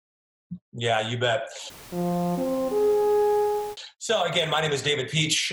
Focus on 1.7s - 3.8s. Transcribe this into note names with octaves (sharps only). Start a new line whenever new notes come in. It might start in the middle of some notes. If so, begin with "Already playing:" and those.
F3
C4
G#4